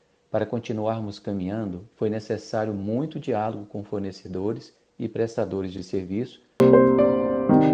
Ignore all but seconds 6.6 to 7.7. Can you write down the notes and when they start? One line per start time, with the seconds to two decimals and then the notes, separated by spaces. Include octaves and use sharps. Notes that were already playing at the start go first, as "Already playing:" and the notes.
Already playing: C2 C3 G3 A#3 C5
6.73 C5
6.98 D5
7.49 C3 D#3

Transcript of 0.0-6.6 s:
Para continuarmos caminhando, foi necessário muito diálogo com fornecedores e prestadores de serviço